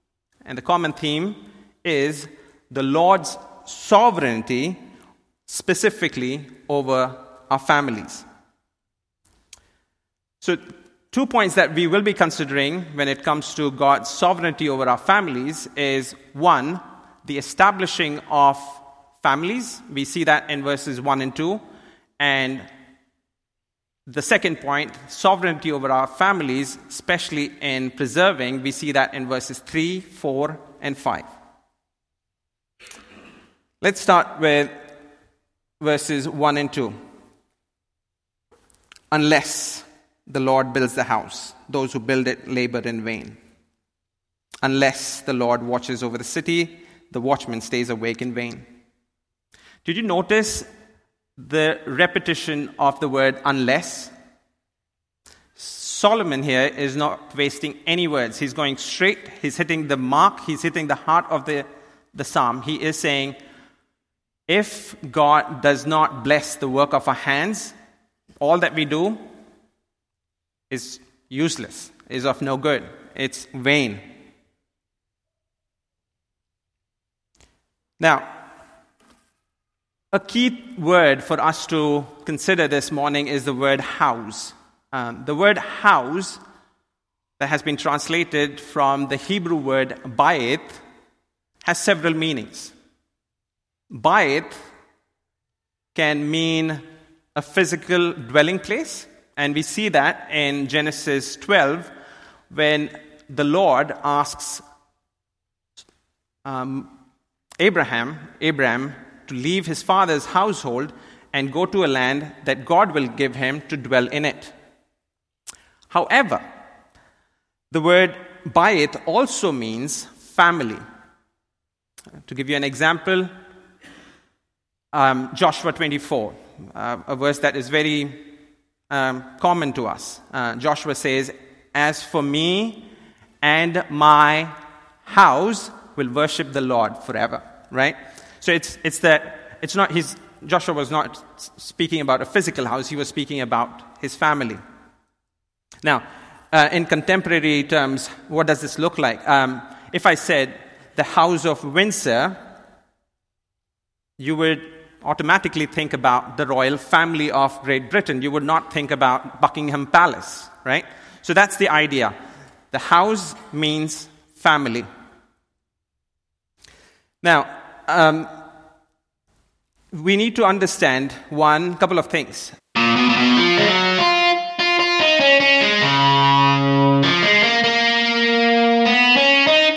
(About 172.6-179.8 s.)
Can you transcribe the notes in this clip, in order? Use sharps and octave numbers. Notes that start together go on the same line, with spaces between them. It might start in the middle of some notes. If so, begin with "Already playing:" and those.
A#2
B2
A#2
B2
F3
G#3
F#3
F4
F4
F4
D#4
C#4
C#4
G#3
C#3
F3
G#3
A#3
A#3
B3
C#4
D#4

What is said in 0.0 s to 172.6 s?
And the common theme is the Lord's sovereignty, specifically over our families. So, two points that we will be considering when it comes to God's sovereignty over our families is one, the establishing of families. We see that in verses 1 and 2. And the second point, sovereignty over our families, especially in preserving, we see that in verses 3, 4, and 5. Let's start with verses 1 and 2. Unless the Lord builds the house, those who build it labor in vain. Unless the Lord watches over the city, the watchman stays awake in vain. Did you notice the repetition of the word unless. Solomon here is not wasting any words. He's going straight, he's hitting the mark, he's hitting the heart of the, the psalm. He is saying, if God does not bless the work of our hands, all that we do is useless, is of no good, it's vain. Now, a key word for us to consider this morning is the word house. Um, the word house, that has been translated from the Hebrew word bayit, has several meanings. Bayit can mean a physical dwelling place, and we see that in Genesis 12 when the Lord asks um, Abraham, Abraham, to leave his father's household and go to a land that God will give him to dwell in it. However, the word bayit also means family. To give you an example, um, Joshua 24, uh, a verse that is very um, common to us. Uh, Joshua says, As for me and my house will worship the Lord forever, right? So it's, it's that, it's not, his, Joshua was not speaking about a physical house, he was speaking about his family. Now, uh, in contemporary terms, what does this look like? Um, if I said the House of Windsor, you would automatically think about the royal family of Great Britain. You would not think about Buckingham Palace, right? So that's the idea. The house means family. Now, um, we need to understand one couple of things.